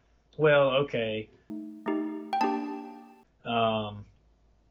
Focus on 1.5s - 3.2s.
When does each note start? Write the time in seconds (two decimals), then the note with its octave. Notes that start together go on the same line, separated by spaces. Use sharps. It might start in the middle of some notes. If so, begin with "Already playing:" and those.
Already playing: A3 D#4
1.86 A3 D#4 G4
2.33 G5
2.41 A#3 D4 G4 A5